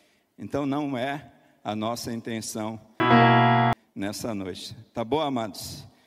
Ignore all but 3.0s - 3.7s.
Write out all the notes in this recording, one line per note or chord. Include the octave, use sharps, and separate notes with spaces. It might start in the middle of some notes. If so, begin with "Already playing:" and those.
Already playing: B2 E4
A#3